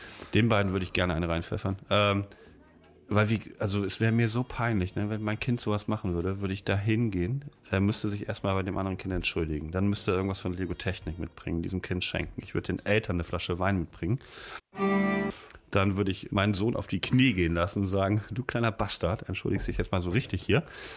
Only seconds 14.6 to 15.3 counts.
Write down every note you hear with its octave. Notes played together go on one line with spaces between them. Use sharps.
D2 D3 G3 A3 E4 G4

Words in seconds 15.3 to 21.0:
Dann würde ich meinen Sohn auf die Knie gehen lassen und sagen, du kleiner Bastard, entschuldigst dich jetzt mal so richtig hier.